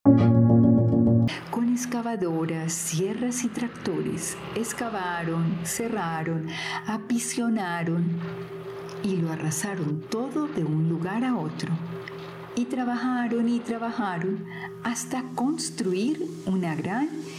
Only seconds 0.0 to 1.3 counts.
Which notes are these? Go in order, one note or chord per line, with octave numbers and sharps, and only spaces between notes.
A#2 C#4
A#2
A#2
A#2
A#2
A#2
A#2
A#2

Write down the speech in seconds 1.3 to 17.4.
con excavadoras, sierras y tractores. Excavaron, cerraron, apisionaron y lo arrasaron todo de un lugar a otro. Y trabajaron y trabajaron hasta construir una gran,